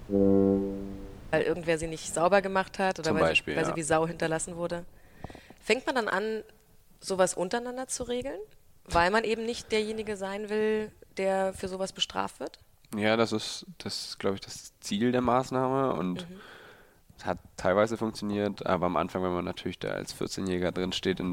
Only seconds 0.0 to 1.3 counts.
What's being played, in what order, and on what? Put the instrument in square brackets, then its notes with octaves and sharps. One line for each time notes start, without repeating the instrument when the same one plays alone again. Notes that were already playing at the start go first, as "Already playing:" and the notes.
[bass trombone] G2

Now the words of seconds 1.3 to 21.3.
weil irgendwer sie nicht sauber gemacht hat oder weil, Beispiel, sie, weil ja. sie wie Sau hinterlassen wurde. Fängt man dann an, sowas untereinander zu regeln? Weil man eben nicht derjenige sein will, der für sowas bestraft wird? Ja, das ist, das glaube ich, das Ziel der Maßnahme und es hat teilweise funktioniert, aber am Anfang, wenn man natürlich da als 14-Jähriger drin steht, in